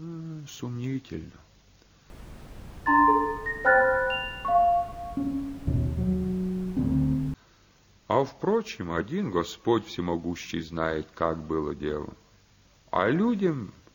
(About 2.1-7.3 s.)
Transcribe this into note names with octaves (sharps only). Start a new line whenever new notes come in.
D4 A#5 C6 A6
A4
A#6
C5 G5 B5 F6 F#6 A6
F7
F5 C#6
C#4
D#2 B2
F#3
D2 D3 B3 C4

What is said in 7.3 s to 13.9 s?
А впрочем, один Господь всемогущий знает, как было дело. А людям